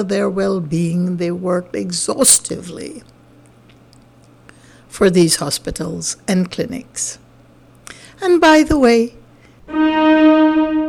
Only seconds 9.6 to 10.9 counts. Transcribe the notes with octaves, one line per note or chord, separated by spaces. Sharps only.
D#4